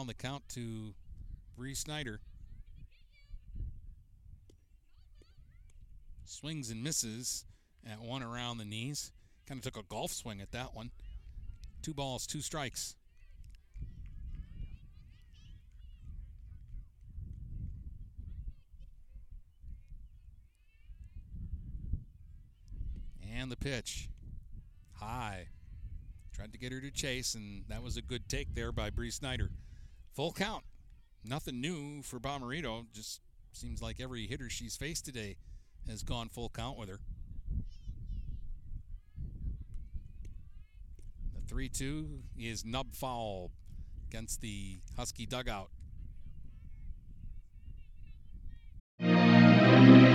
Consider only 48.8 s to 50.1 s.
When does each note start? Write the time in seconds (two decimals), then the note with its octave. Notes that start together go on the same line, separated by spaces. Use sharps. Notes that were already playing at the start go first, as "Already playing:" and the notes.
48.98 A#2 F3 A#3 D#4 D#5
49.46 B2 G3 C4 E4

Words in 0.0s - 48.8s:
The count to Bree Snyder. Swings and misses at one around the knees. Kind of took a golf swing at that one. Two balls, two strikes. And the pitch. High. Tried to get her to chase, and that was a good take there by Bree Snyder. Full count. Nothing new for Bomarito. Just seems like every hitter she's faced today has gone full count with her. 3 2 is nub foul against the Husky dugout.